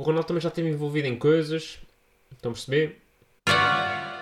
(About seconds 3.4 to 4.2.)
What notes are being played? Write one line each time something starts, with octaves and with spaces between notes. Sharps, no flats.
F4 C#5 D5 E5 F#5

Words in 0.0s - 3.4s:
O Ronaldo também já esteve envolvido em coisas, estão a perceber?